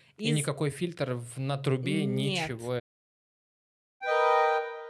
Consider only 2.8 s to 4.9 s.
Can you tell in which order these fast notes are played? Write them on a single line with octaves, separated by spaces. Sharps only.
G5 B4 D#5 A#4